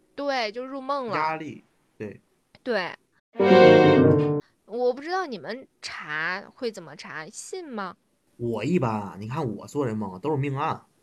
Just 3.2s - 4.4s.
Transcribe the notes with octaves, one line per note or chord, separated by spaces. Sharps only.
G3 A#3 F#4 C5
F#3
D#3
D3
C3
D#3
D3